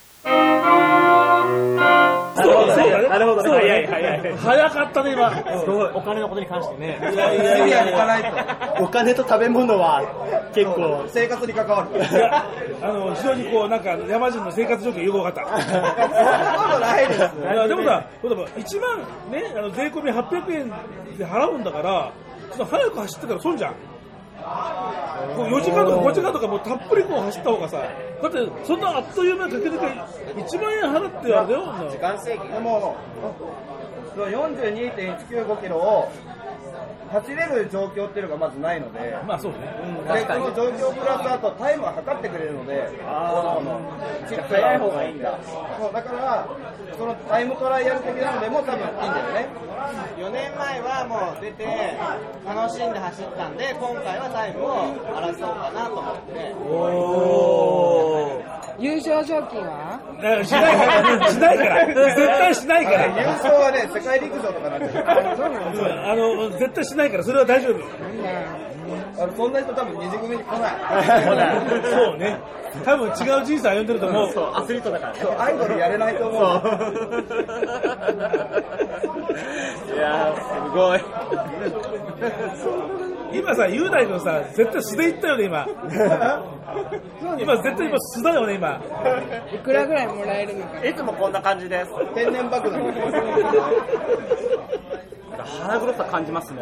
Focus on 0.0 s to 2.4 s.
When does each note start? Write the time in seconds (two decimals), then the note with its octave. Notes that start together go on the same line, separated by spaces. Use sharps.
0.25 C3 F3 C4 D#4
0.63 C3 D#3 D4 F4
1.02 B2
1.40 B2
1.77 C3 F3 D4 F4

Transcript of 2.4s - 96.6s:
そうだそうだねなるほどね。そうだね早い早い。早かったね今お金のことに関してね。いやいやいやいや行かないと。お金と食べ物は結構、生活に関わる。あの非常にこうなんか山人の生活状況よく分かったそんなことないです。いやでもさ、例えば1万ね、あの税込み800円 で払うんだから、その早く走ってたら損じゃん。こう4時間とか5時間とかもうたっぷりこう走った方がさ、だってそんなあっという間にかけてけ1万円払ってあれだよ、時間制限でも、その42.195キロを 走れる状況っていうのがまずないので、まあそうね。でこの状況プラスあとタイムは測ってくれるので、チップ早い方がいいんだ。そうだから、そのタイムトライアル的なのでも多分いいんだよね。4年前はもう出て、楽しんで走ったんで、今回はタイムを争そうかなと思って。お優勝賞金は？ー。しないから、しないから、 絶対しないか優ら。勝はね、世界陸上とかになっちゃう。そうなんですあの、絶対しないから、それは大丈夫。あのそんな人多分二次組に来ない。そうね。多分違う人生歩んでると思う。アスリートだからね。そうアイドルやれないと思う。いやー、すごい。今さ、雄大君さ、絶対素で行ったよね、今。今、絶対今素だよね、今。いくらぐらいもらえるのか。いつもこんな感じです。天然爆弾。腹黒さ感じますね。